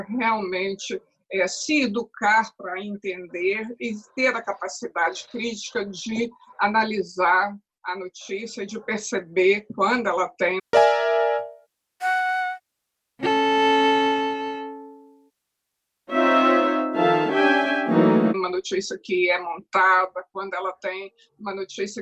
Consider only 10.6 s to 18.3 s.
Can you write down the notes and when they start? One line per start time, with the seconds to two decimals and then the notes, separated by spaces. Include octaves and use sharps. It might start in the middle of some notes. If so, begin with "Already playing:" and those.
10.73 A#4 D5 E5 G#5
12.01 F#5
13.21 C#4 A4
16.12 C4 D#4 F4 C5 C#5 E5
16.96 D#3 F3 A4 E5 F5 A5
17.30 C#4 D4 G4 E5 G5 G#5
17.88 E3 F#3 A3 A#3 C#4 D#4